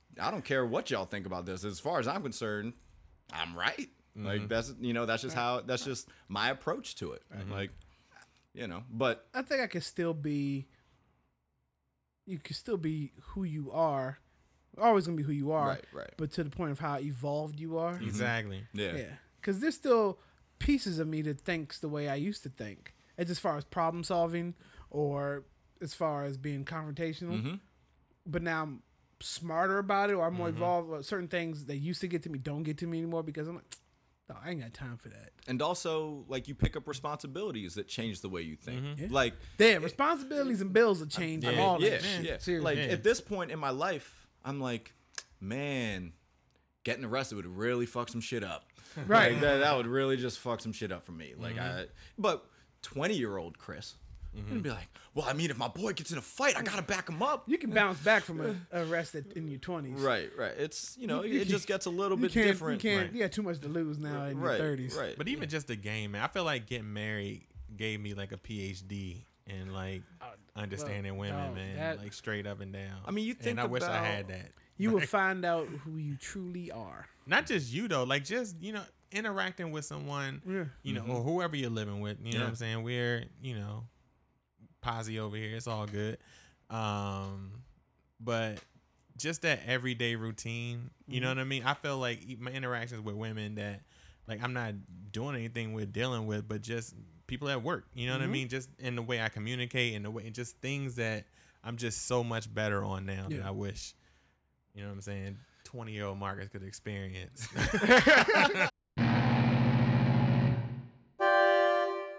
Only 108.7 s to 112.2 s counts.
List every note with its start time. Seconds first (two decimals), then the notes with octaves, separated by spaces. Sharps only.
108.98 C2 A#2
111.20 F4 G4 D5 G5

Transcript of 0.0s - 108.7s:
I don't care what y'all think about this. As far as I'm concerned, I'm right. Like mm-hmm. that's you know that's just how that's just my approach to it. Mm-hmm. Like you know, but I think I can still be. You can still be who you are. Always gonna be who you are. Right, right. But to the point of how evolved you are. Mm-hmm. Exactly. yeah. Yeah. Because there's still pieces of me that thinks the way I used to think. It's as far as problem solving or as far as being confrontational. Mm-hmm. But now I'm smarter about it or I'm more Mm-hmm. evolved. Or certain things that used to get to me don't get to me anymore because I'm like, no, I ain't got time for that. and also like you pick up responsibilities that change the way you think. Yeah. Like Damn, responsibilities and bills will change Yeah, all yeah, that. Man, yeah. Seriously. Like Yeah. at this point in my life, I'm like, man, getting arrested would really fuck some shit up. Right. Like, that, that would really just fuck some shit up for me. Like I, but 20 year old Chris, Mm-hmm. would be like, well, I mean, if my boy gets in a fight, I gotta back him up. you can bounce back from an arrest at, in your 20s. Right, right. It's you know, You it just gets a little bit can't, different. You can't. Right. You got too much to lose now in right, your 30s. right. But even just the game, man, I feel like getting married gave me like a PhD in like uh, understanding women, dog, man, that- like straight up and down. I mean, you think and I wish I had that. You will find out who you truly are. not just you though, like just you know interacting with someone, Yeah. you know, mm-hmm. or whoever you're living with. You know what I'm saying? We're you know, posse over here. It's all good. Um, but just that everyday routine. You know mm-hmm. what I mean? I feel like my interactions with women that like I'm not doing anything with dealing with, but just people at work. You know what I mm-hmm. mean? Just in the way I communicate and the way just things that I'm just so much better on now that I wish. You know what I'm saying? Twenty year old Marcus could experience.